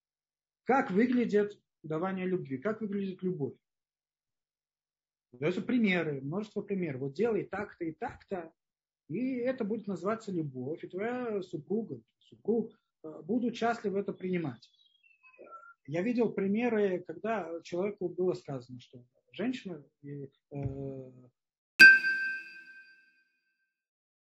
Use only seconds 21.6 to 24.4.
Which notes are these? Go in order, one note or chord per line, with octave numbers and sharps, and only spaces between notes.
G6 D#7 E7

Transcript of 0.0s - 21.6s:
как выглядит давание любви, как выглядит любовь. Даются примеры, множество примеров. Вот делай так-то и так-то, и это будет называться любовь, и твоя супруга, супруг э, будут счастливы это принимать. Я видел примеры, когда человеку было сказано, что женщина э, э,